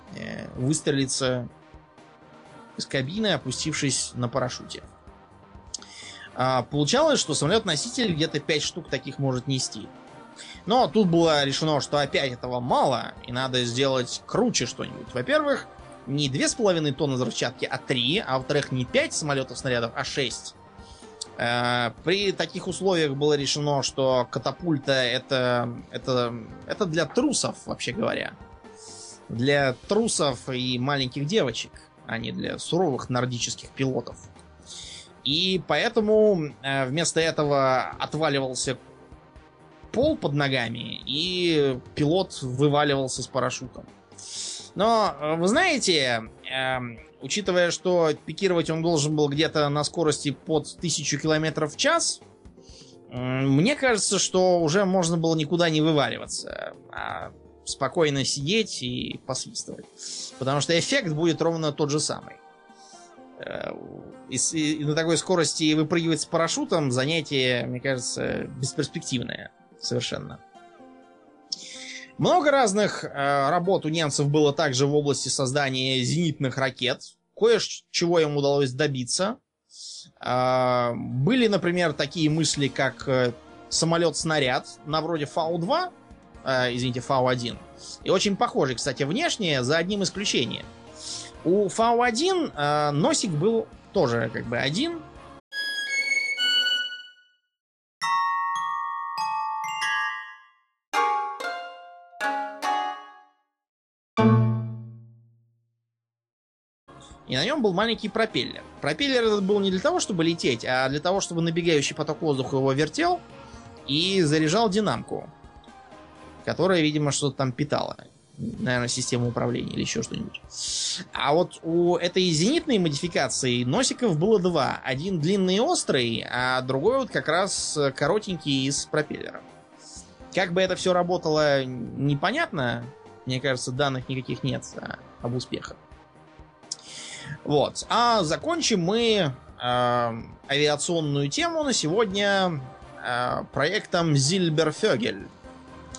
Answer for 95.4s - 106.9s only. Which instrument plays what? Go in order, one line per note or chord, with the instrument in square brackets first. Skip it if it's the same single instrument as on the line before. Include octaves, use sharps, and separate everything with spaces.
[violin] G#6
C#7
F#6
[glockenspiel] A#5 C#6 E6 A#6 B6
D6
A5 D6
C7 F7
C6 D6 G#6 A#6 B6
[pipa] G4 G#4 A#4 C#6
C5 F5
G#3 C#4
D4 F#4 G#4
[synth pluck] A#2 A3 D6